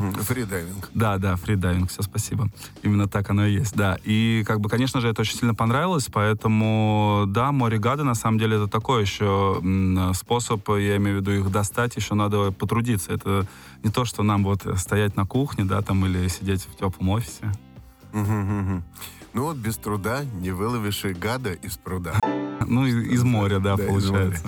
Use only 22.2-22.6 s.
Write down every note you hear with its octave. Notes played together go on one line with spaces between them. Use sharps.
C3 G3 D4 A5